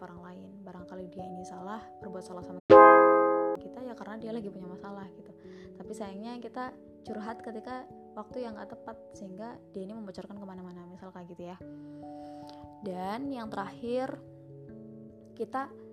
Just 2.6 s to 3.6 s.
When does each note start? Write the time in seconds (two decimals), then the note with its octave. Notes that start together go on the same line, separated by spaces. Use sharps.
2.70 E4 G#4 C5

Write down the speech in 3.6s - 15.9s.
kita ya karena dia lagi punya masalah gitu. Tapi sayangnya kita curhat ketika waktu yang gak tepat sehingga dia ini membocorkan ke mana-mana misal kayak gitu ya. Dan yang terakhir kita